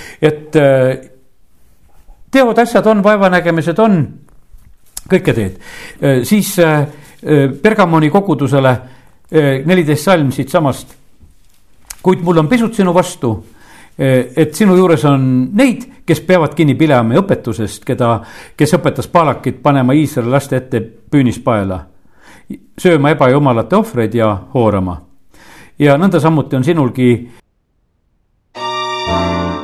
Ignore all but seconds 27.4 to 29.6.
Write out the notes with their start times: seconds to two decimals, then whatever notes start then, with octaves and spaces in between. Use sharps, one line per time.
28.56 B2 A#5 D6
29.07 F2 G#2 A3 C4 D4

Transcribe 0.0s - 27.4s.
et äh, teod, asjad on, vaevanägemised on, kõike teed. Äh, siis äh, Bergamoni kogudusele neliteist salm siitsamast. kuid mul on pisut sinu vastu, et sinu juures on neid, kes peavad kinni Pileami õpetusest, keda, kes õpetas Palakit panema Iisraeli laste ette püünispaela, sööma ebajumalate ohvreid ja hoorama. ja nõnda samuti on sinulgi